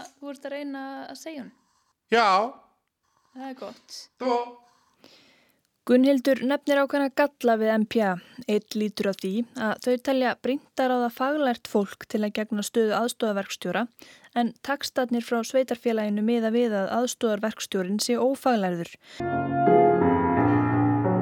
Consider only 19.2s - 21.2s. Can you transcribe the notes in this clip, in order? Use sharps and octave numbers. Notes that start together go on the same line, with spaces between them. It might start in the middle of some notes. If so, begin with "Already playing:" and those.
Already playing: F#1 F4
F#1
F3 G#4
F2
A#1
A#1
F#3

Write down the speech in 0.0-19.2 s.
þú ert að reyna að segja hann? Já. Það er gott. Þú? Gunnhildur nefnir ákveðna galla við MPA. Eitt lítur á því að þau telja brindar á það faglært fólk til að gegna stöðu aðstofaverkstjóra en takstatnir frá sveitarfélaginu miða við að aðstofarverkstjórin sé ófaglærður.